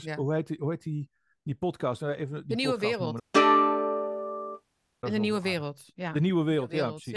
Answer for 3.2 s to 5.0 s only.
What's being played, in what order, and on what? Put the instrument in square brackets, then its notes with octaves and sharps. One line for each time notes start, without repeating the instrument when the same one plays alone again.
[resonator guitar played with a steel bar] A3 D4 G4 A4 D5 D#5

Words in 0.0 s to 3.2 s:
Ja. Hoe heet die, hoe heet die, die podcast? Nou, even die De nieuwe podcast wereld.